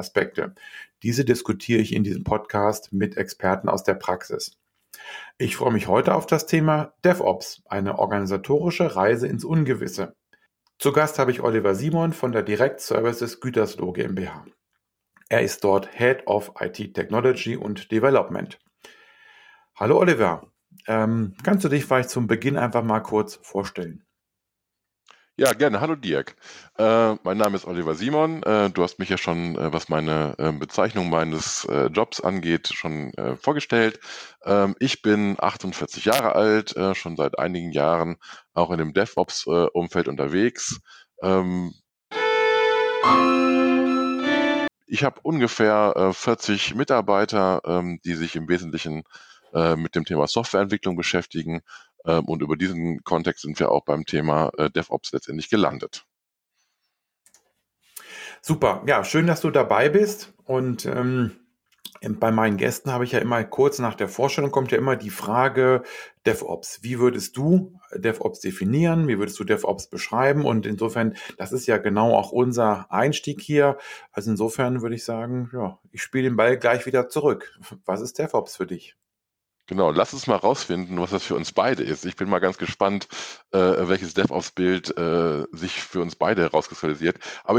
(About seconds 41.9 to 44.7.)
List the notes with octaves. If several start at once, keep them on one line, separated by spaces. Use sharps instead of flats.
A4 B4
C4 F4 C6 C#6 D#6 E6
E6
C#4 D4 E4 D5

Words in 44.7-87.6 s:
ich habe ungefähr 40 Mitarbeiter, ähm, die sich im Wesentlichen mit dem Thema Softwareentwicklung beschäftigen. und über diesen Kontext sind wir auch beim Thema DevOps letztendlich gelandet. Super, ja, schön, dass du dabei bist. Und ähm, bei meinen Gästen habe ich ja immer kurz nach der Vorstellung kommt ja immer die Frage DevOps. Wie würdest du DevOps definieren? Wie würdest du DevOps beschreiben? Und insofern, das ist ja genau auch unser Einstieg hier. Also insofern würde ich sagen, ja, ich spiele den Ball gleich wieder zurück. Was ist DevOps für dich? Genau, lass uns mal rausfinden, was das für uns beide ist. Ich bin mal ganz gespannt, äh, welches DevOps-Bild äh, sich für uns beide herauskristallisiert. Aber